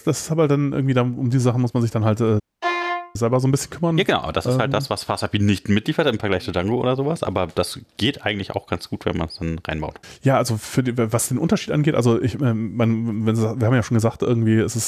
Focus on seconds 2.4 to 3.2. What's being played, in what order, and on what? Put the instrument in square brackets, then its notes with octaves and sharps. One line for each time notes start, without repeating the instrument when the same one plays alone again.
[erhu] F4